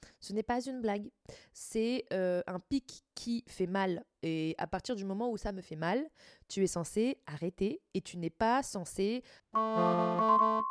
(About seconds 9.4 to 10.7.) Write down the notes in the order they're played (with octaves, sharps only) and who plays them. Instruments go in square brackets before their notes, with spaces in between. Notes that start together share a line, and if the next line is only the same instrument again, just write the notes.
[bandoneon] A3 [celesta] C#6
[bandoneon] F3
[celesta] D6
[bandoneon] A3
[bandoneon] A3 [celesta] C#6
[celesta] C6
[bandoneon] A3 [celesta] C#6